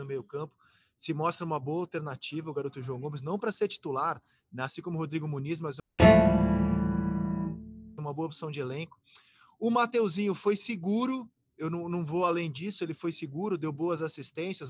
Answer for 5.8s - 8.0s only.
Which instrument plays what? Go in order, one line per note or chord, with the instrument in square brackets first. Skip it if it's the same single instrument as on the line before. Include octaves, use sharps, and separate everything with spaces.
[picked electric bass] D1 G#2 A#3 [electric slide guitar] E3 G3 [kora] F3 A3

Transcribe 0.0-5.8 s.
no meio-campo. Se mostra uma boa alternativa o garoto João Gomes, não para ser titular, né? assim como o Rodrigo Muniz, mas